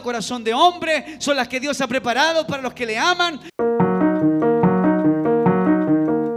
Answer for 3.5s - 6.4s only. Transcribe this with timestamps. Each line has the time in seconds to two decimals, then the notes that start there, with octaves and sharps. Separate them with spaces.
3.59 A#3
3.80 F#3
4.01 D#4
4.21 D#3
4.42 A#3
4.63 F#3
4.84 D#4
5.04 D#3
5.25 A#3
5.46 F#3
5.66 D#4
5.87 D#3
6.08 A#3